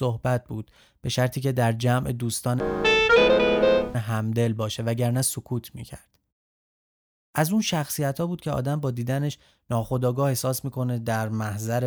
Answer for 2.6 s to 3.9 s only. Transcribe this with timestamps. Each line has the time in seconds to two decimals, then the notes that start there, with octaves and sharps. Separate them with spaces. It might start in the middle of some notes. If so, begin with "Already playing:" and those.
Already playing: F#2 D#3 G#3
2.85 A4
3.10 A#4
3.16 A2 F3 G#3 B3 B4
3.29 C5
3.40 B4
3.63 C5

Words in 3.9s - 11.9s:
همدل باشه وگرنه سکوت می‌کرد. از اون شخصیت ها بود که آدم با دیدنش ناخداگاه احساس می‌کنه در محضر